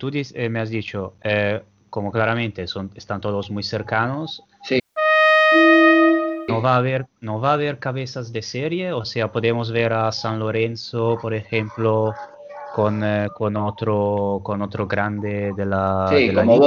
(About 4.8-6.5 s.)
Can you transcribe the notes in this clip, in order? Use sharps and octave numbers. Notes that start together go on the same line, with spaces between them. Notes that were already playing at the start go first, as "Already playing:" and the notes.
D#5
E4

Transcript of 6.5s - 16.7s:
no va a haber, no va a haber cabezas de serie, o sea, podemos ver a San Lorenzo, por ejemplo, con, eh, con otro, con otro grande de la, Sí, de la como liga.